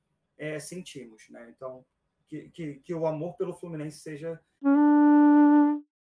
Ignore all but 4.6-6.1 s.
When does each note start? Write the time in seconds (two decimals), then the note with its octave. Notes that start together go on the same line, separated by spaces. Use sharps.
4.64 C#4
4.77 D4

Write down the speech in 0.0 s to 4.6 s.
é, sentimos. Né? Então, que, que, que o amor pelo Fluminense seja